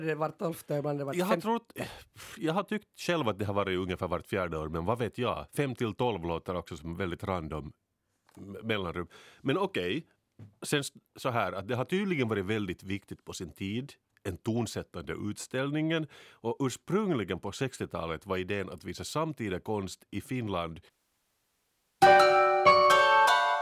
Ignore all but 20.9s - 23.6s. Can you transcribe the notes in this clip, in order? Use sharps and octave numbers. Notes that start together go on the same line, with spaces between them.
F#4 D5 G5 B5 G6
G5 E6 F6
D5 C#6 D6
A4 C#5 E6 G6
F5 F#5 B5